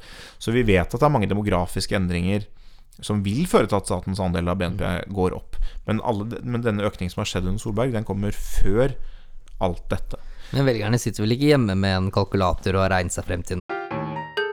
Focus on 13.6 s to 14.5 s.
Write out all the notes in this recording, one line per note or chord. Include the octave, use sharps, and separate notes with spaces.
F4 G4
D#2 A2
A#5
G#4 A4 G6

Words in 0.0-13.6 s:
Så vi vet at det er mange demografiske endringer som vil føre til at statens andel av BNP går opp. Men, alle, men denne økningen som har skjedd under Solberg, den kommer før alt dette. Men velgerne sitter vel ikke hjemme med en kalkulator og har regnet seg frem til